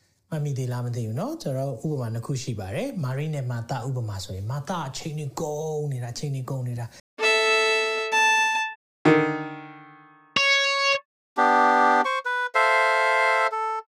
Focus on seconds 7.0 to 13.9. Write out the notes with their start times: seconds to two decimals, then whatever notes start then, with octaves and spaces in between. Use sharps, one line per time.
7.19 A4 E5
8.12 A5
9.05 D3 D#3
10.37 C#5
11.37 B3 D4 G4
12.05 C5 C#6
12.25 B4
12.55 A4 C5 E5 F5
13.52 A4